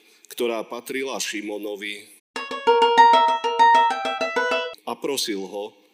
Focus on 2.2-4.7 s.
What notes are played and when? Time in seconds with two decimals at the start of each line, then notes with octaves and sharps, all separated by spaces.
2.36 C#5
2.51 C#5
2.67 A#4
2.82 A#4
2.98 A#5
3.13 E5
3.28 E5
3.44 A#4
3.59 A#5
3.75 E5
3.90 G5
4.05 E5
4.21 E5
4.36 B4
4.51 E5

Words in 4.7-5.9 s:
a prosil ho,